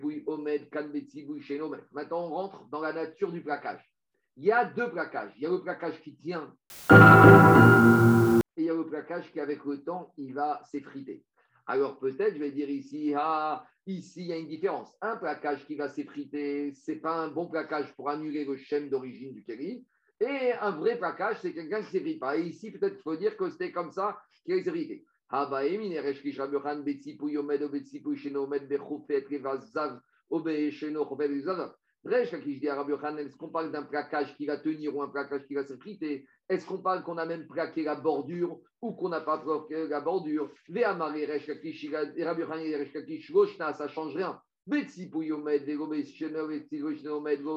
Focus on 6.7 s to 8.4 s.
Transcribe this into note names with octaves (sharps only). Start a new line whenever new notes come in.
A2 E3 G3 F6
E6
E6
A2 E3 G3 F6
A#2 F6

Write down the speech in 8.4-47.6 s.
et il y a le plaquage qui, avec le temps, il va s'effriter. Alors peut-être, je vais dire ici, ah, ici, il y a une différence. Un plaquage qui va s'effriter, ce n'est pas un bon plaquage pour annuler le schème d'origine du kéli. Et un vrai plaquage, c'est quelqu'un qui ne s'effrite pas. Et ici, peut-être qu'il faut dire que c'était comme ça qu'il a s'effrité. Rabbi est-ce qu'on parle d'un plaquage qui va tenir ou un plaquage qui va s'effriter Est-ce qu'on parle qu'on a même plaqué la bordure ou qu'on n'a pas plaqué la bordure? Ça change rien.